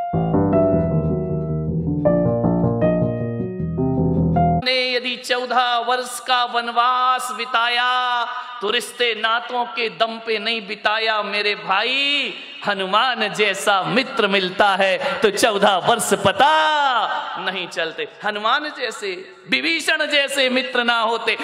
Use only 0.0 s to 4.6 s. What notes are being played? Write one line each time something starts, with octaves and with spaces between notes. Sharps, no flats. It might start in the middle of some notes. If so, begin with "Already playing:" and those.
Already playing: F5
A1
G2
F#3 E5
E1
D#2
F#3
D#2
D#2
E1
D3
A#1 D5
A#2
A#1
A#2
A#1 D#5
A#2
A#2
F#3
E1
C3
E1
E1
E1 F5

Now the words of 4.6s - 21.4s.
ने यदि चौदह वर्ष का वनवास बिताया तो रिश्ते नातों के दम पे नहीं बिताया मेरे भाई। हनुमान जैसा मित्र मिलता है तो चौदह वर्ष पता नहीं चलते। हनुमान जैसे, विभीषण जैसे मित्र ना होते,